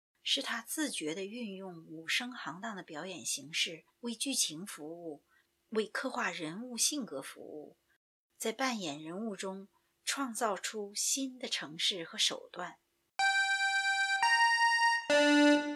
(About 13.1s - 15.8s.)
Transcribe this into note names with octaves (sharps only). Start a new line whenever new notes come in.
G5
A#5
D4